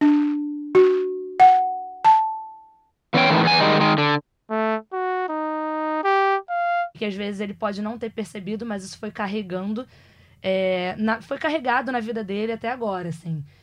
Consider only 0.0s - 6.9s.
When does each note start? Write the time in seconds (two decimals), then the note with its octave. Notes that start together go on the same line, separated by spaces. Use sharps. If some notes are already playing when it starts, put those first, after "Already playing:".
0.01 D4
0.75 F#4
1.40 F#5
2.05 A5
3.14 E3 B3 C#4 C#5 G5
3.30 A2 D#3 E3
3.43 E2 B3 G#5
3.60 D#3 G3 G#3 D#4
3.80 D#3 G#3
3.98 D3
4.51 A3
4.93 F#4
5.29 D#4
6.04 G4
6.50 F5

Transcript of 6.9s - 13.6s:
que às vezes ele pode não ter percebido, mas isso foi carregando, é, na- foi carregado na vida dele até agora, assim.